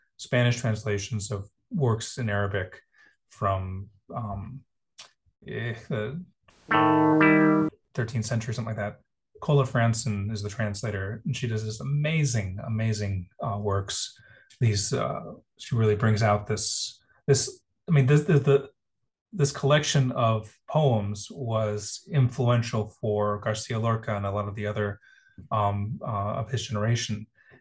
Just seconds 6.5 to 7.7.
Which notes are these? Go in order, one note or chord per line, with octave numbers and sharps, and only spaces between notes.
A2 D#3 A3
G3 E4